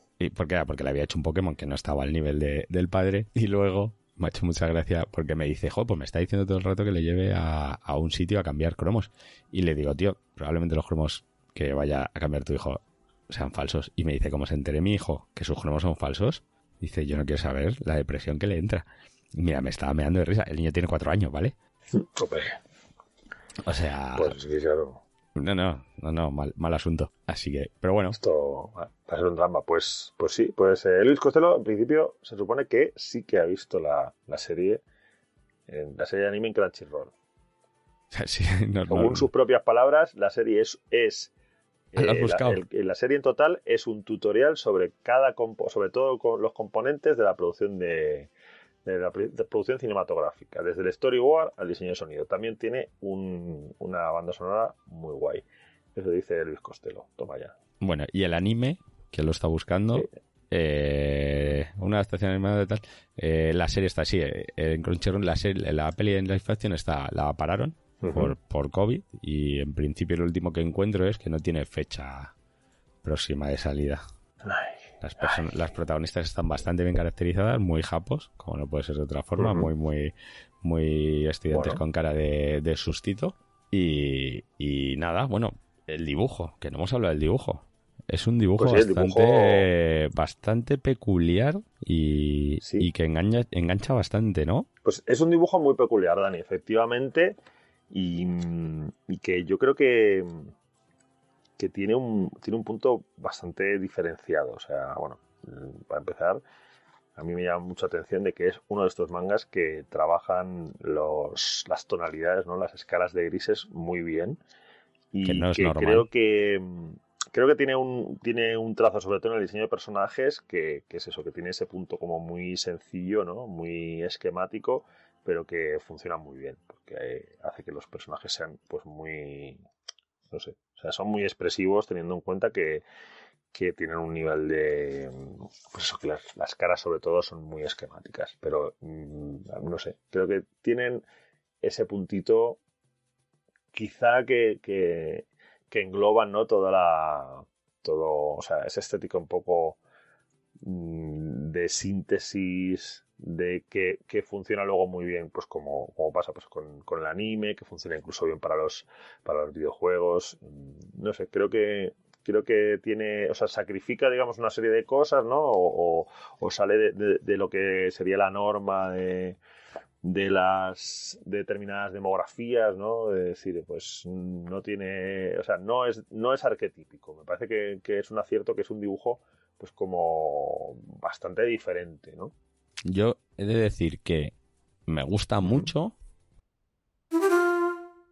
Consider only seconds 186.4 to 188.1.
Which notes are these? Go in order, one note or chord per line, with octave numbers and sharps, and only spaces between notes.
E4
G4
F4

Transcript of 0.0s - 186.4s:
y porque, porque le había hecho un Pokémon que no estaba al nivel de, del padre. Y luego me ha hecho mucha gracia porque me dice, jo, pues me está diciendo todo el rato que le lleve a, a un sitio a cambiar cromos. Y le digo, tío, probablemente los cromos que vaya a cambiar tu hijo sean falsos. Y me dice, ¿cómo se entere mi hijo que sus cromos son falsos? Dice, yo no quiero saber la depresión que le entra. mira, me estaba meando de risa. El niño tiene cuatro años, ¿vale? O sea... Pues sí, claro. No, no, no, no, mal, mal asunto. Así que, pero bueno. Esto va a ser un drama. Pues, pues sí, pues eh, Luis Costello, en principio, se supone que sí que ha visto la, la serie, en la serie de anime en Crunchyroll. Sí, Según sus propias palabras, la serie es, es eh, la, la, serie en total es un tutorial sobre cada sobre todo con los componentes de la producción de, de la producción cinematográfica, desde el storyboard al diseño de sonido. También tiene una banda sonora muy guay. Eso dice Luis Costello. Toma ya. Bueno, y el anime, que lo está buscando, eh, una adaptación animada de tal, eh, la serie está así, eh, en Crunchyroll la, serie, la peli en live action está, la pararon por, por COVID y en principio lo último que encuentro es que no tiene fecha próxima de salida. Las, las protagonistas están bastante bien caracterizadas, muy japos, como no puede ser de otra forma, muy, muy, muy estudiantes con cara de, de sustito. Y, y, nada, bueno, el dibujo, que no hemos hablado del dibujo. Es un dibujo pues bastante, bastante peculiar y, y que engancha, engancha bastante, ¿no? Pues es un dibujo muy peculiar, Dani, efectivamente. Y, y que yo creo que, que tiene un, tiene un punto bastante diferenciado. O sea, bueno, mm, para empezar, a mí me llama mucha atención de que es uno de estos mangas que trabajan los, las tonalidades, ¿no? las escalas de grises muy bien. Y que no es normal. creo que creo que tiene un, tiene un trazo, sobre todo en el diseño de personajes, que, que, es eso, que tiene ese punto como muy sencillo, ¿no? Muy esquemático, pero que funciona muy bien, porque hace que los personajes sean pues muy, no sé, sea, son muy expresivos teniendo en cuenta que, que tienen un nivel de. Pues eso, que las, caras, sobre todo, son muy esquemáticas. Pero mm, no sé, creo que tienen ese puntito, quizá que, que, que engloban, ¿no? Toda la. Todo, o sea, esa estética un poco mm, de síntesis de que, que, funciona luego muy bien, pues como, como pasa pues con, con, el anime, que funciona incluso bien para los, para los videojuegos. No sé, creo que creo que tiene, o sea, sacrifica, digamos, una serie de cosas, ¿no? O, o, sale de, lo que sería la norma de, de las determinadas demografías, ¿no? De decir, pues no tiene, o sea, no es, no es arquetípico. Me parece que, que es un acierto, que es un dibujo, pues como bastante diferente, ¿no? Yo he de decir que me gusta mucho